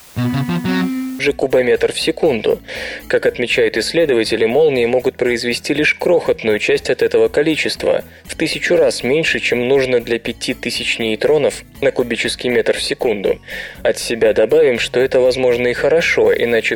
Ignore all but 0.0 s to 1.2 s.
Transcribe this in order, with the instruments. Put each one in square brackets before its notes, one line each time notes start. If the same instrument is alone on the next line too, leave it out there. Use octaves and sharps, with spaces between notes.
[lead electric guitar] B2 [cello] B3
[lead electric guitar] C#3
F3
[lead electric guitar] F#3 [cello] C4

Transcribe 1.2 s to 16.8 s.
же кубометр в секунду. Как отмечают исследователи, молнии могут произвести лишь крохотную часть от этого количества, в тысячу раз меньше, чем нужно для 5000 нейтронов на кубический метр в секунду. От себя добавим, что это возможно и хорошо, иначе